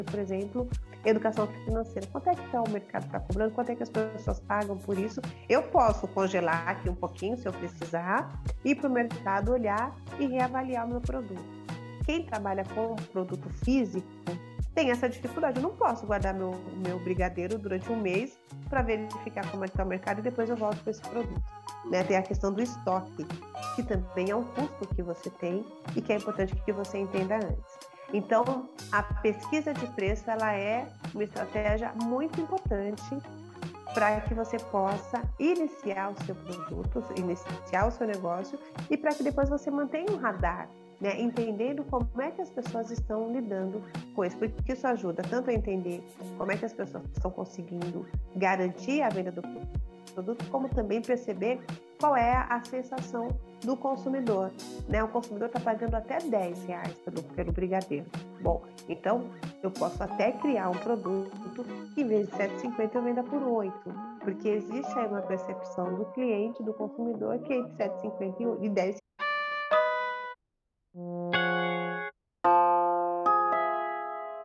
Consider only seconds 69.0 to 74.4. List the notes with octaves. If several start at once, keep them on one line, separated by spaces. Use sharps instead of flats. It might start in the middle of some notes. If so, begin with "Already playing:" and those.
D5
B4 D#5 D#6
F3
G#4 C#5 F#5
F3
G#4
E5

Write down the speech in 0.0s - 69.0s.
por exemplo, educação financeira. Quanto é que tá o mercado está cobrando? Quanto é que as pessoas pagam por isso? Eu posso congelar aqui um pouquinho se eu precisar, ir para o mercado, olhar e reavaliar o meu produto. Quem trabalha com produto físico tem essa dificuldade. Eu não posso guardar meu, meu brigadeiro durante um mês para verificar como é está o mercado e depois eu volto com esse produto. Né? Tem a questão do estoque, que também é um custo que você tem e que é importante que você entenda antes. Então, a pesquisa de preço ela é uma estratégia muito importante para que você possa iniciar o seu produto, iniciar o seu negócio e para que depois você mantenha um radar né, entendendo como é que as pessoas estão lidando com isso, porque isso ajuda tanto a entender como é que as pessoas estão conseguindo garantir a venda do produto, como também perceber qual é a sensação do consumidor. Né? O consumidor está pagando até 10 reais pelo, pelo brigadeiro. Bom, então eu posso até criar um produto que em vez de 7,50 eu venda por 8, porque existe aí uma percepção do cliente, do consumidor, que entre 7,50 e 10